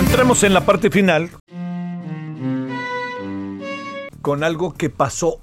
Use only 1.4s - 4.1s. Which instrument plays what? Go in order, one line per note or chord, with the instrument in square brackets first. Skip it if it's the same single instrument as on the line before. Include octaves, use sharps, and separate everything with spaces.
[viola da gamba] F3
D#3
C3
B4
G2
C#5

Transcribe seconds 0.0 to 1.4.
entremos en la parte final